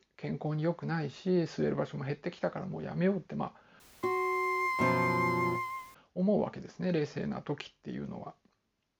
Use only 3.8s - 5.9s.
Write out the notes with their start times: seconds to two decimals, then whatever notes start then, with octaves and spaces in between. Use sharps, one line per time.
4.03 F#4 C6
4.79 F#2 B2 F3